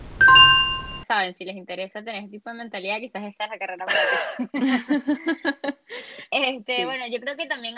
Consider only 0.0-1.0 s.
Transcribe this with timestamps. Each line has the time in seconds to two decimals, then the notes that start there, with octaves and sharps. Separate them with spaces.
0.21 G6
0.28 C6
0.35 F7